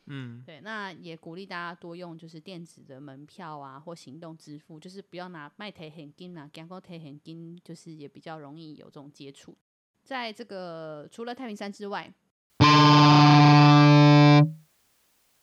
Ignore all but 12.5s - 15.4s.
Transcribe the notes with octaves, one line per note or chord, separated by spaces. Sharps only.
D3 C6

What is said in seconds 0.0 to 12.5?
嗯，对，那也鼓励大家多用就是电子的门票啊，或行动支付，就是不要拿卖提现金啊，讲过提现金，就是也比较容易有这种接触。在这个除了太平山之外，